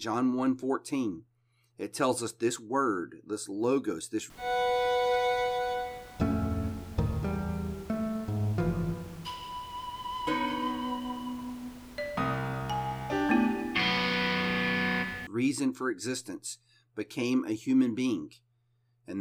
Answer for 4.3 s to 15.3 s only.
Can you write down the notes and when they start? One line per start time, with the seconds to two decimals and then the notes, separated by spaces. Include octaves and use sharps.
4.41 B4 F#5
6.20 D1 F2 A3 C#4
6.98 F1 D2 A2 D#3
7.23 E2 G3
7.90 A3
8.28 G#2
8.58 F#1 E3 F3
9.25 B5
10.27 B3 D#4 B4 C#5
11.98 D5
12.17 C2 D#6
12.70 G#5
13.10 D4 G4
13.29 A3 B3 E4
13.76 F#2 B3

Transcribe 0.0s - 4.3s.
John 1:14 it tells us this word, this logos, this